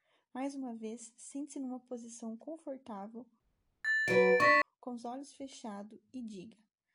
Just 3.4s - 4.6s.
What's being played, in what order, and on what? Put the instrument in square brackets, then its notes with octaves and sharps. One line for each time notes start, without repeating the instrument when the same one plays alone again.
[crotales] A6
[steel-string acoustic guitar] F#3 B4 [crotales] D7
[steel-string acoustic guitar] D4 [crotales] C#6 A#6 B6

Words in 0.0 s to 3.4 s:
Mais uma vez, sente-se numa posição confortável,